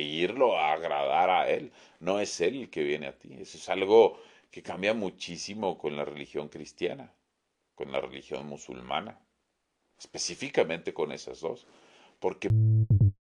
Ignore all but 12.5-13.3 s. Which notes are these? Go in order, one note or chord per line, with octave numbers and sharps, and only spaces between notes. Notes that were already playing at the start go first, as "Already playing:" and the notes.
Already playing: A2
G2
G2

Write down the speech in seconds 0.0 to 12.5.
irlo a agradar a él. No es él el que viene a ti. Eso es algo que cambia muchísimo con la religión cristiana, con la religión musulmana, específicamente con esas dos, porque